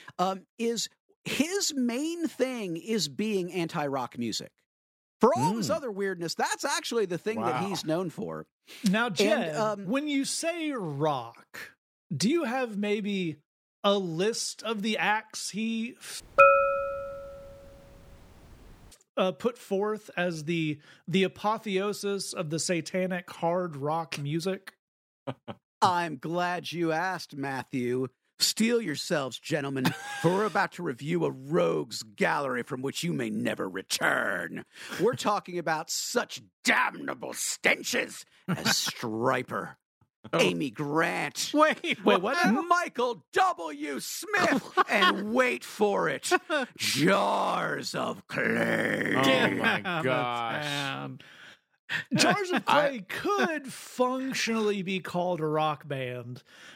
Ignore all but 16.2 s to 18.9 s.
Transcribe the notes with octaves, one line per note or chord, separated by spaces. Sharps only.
C#5 E6 F6 D#7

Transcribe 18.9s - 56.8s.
uh, put forth as the the apotheosis of the satanic hard rock music? I'm glad you asked, Matthew. Steel yourselves, gentlemen, for we're about to review a rogues gallery from which you may never return. We're talking about such damnable stenches as Stryper, oh. Amy Grant, Wait, Wait, what? Michael W. Smith, and wait for it, jars of clay. Oh Get my out of gosh. Jars of Clay I, could functionally be called a rock band.